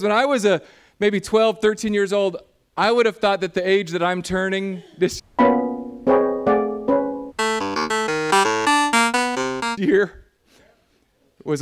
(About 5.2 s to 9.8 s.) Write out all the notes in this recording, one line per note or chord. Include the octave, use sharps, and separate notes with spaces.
A#3 B3 C#4 F4 F5 B5
C4 G#4 B4 C#5 D#5 G5
A3 C4 G#4 D5 F5 F#5
C#4 B4 C5
A3
G2
D#2
A3
D#3
G3
A2
D4
A#3
B3
C3
A#3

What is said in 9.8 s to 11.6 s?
year was